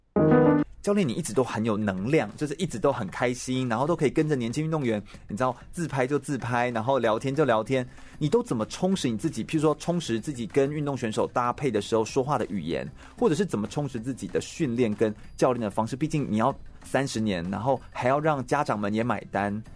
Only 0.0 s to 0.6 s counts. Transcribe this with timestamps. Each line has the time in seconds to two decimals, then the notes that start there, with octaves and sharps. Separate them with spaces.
0.16 F2 G#3
0.19 D#3
0.31 B3
0.46 D4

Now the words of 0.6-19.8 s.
教练你一直都很有能量，就是一直都很开心，然后都可以跟着年轻运动员，你知道自拍就自拍，然后聊天就聊天，你都怎么充实你自己？譬如说，充实自己跟运动选手搭配的时候说话的语言，或者是怎么充实自己的训练跟教练的方式？毕竟你要三十年，然后还要让家长们也买单。